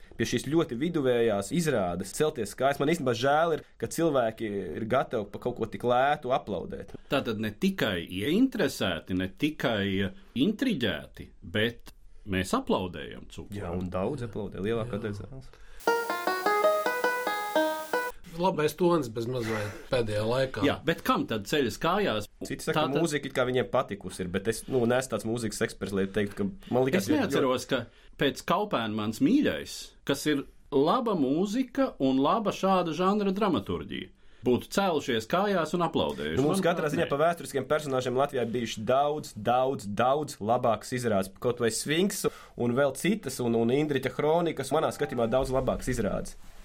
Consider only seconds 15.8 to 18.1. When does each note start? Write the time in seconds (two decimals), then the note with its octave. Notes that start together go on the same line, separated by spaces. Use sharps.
15.87 A#4
16.10 F4
16.27 F#4
16.46 G#4
16.64 D#5
16.86 B4
17.04 B4
17.27 G#4
17.56 D#4
17.93 B4